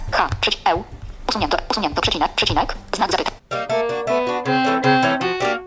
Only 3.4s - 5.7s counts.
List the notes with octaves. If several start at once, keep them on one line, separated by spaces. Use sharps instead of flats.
G3 A#3 D#4
A3 A#3
D4 F#4
A3 B3
D4 F#4
C#3 C4
E3 A3 C#4
C#3 C4
E3 A3 C#4
F3 F#4
A#3 D4 G4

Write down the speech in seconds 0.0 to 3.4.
H. Przycisk. E. Usunięto. Usunięto. Przecinek. Przecinek. Znak zapytania.